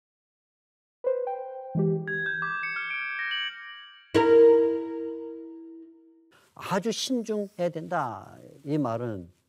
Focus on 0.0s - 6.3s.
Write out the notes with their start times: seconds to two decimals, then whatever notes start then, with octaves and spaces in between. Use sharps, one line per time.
1.04 B4 C5
1.27 G5
1.75 E3 G#3 G4
2.08 G#6
2.26 G6
2.42 D6
2.63 C#7
2.76 F6
2.90 D7
3.19 A#6
3.31 F#7
4.15 E4 A#4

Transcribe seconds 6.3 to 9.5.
아주 신중해야 된다. 이 말은